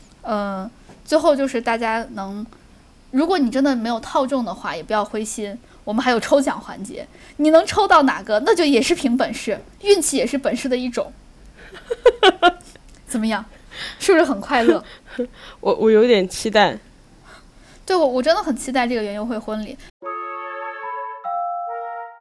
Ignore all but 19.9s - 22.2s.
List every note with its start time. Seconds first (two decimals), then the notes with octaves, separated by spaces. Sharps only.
20.02 F4 A4 C#5 D#6
20.83 B5
21.24 F5 G5 E6
21.66 A#4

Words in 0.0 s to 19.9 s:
嗯、最后就是大家能，如果你真的没有套中的话，也不要灰心，我们还有抽奖环节，你能抽到哪个，那就也是凭本事，运气也是本事的一种。怎么样？是不是很快乐？我我有点期待。对我，我真的很期待这个园游会婚礼。